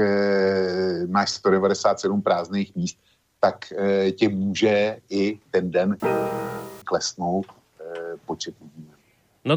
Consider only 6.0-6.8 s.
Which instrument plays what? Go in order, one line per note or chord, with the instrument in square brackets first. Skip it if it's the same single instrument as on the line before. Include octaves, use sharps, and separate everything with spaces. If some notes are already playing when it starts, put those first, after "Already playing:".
[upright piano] E1 C2 G4 A#4 D#5 D#7